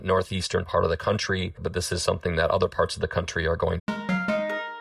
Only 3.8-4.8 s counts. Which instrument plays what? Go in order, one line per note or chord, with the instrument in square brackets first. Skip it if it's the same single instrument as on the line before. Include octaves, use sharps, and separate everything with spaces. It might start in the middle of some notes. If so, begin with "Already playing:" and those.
[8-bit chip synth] G#3 [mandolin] A#4
[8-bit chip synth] F#3 [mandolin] F5
[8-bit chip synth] G#3 [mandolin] D#4
[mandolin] A#4